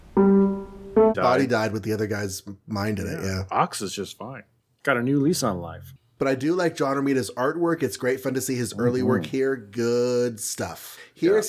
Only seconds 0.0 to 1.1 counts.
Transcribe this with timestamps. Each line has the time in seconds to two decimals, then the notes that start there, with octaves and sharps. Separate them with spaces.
0.17 G3
0.96 A3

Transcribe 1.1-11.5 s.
died. body died with the other guy's mind in it. Yeah. Ox is just fine. Got a new lease on life. But I do like John Romita's artwork. It's great fun to see his early work Mm-hmm. here. Good stuff. Here's